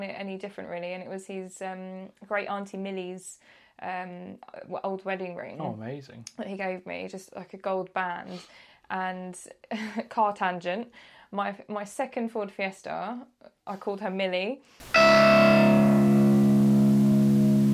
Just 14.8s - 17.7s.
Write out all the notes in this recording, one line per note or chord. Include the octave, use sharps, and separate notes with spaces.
C#2 E5